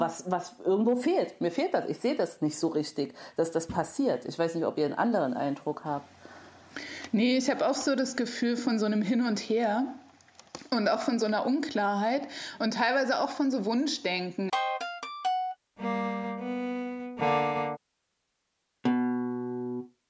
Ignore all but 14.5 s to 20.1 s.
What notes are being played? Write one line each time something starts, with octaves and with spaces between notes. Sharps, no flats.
C5 D#5 G5 C#6
F5
D6
F#5
G3 A#3
B3
D3 A#3
B2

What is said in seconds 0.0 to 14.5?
Was, was irgendwo fehlt. Mir fehlt das. Ich sehe das nicht so richtig, dass das passiert. Ich weiß nicht, ob ihr einen anderen Eindruck habt. Nee, ich habe auch so das Gefühl von so einem Hin und Her und auch von so einer Unklarheit und teilweise auch von so Wunschdenken.